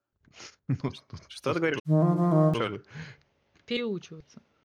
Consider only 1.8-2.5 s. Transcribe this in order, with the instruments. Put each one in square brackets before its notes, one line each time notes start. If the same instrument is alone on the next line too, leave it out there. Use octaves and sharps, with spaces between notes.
[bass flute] D#3
F3
F3
D#3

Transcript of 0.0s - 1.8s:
Ну, что, что ты говоришь?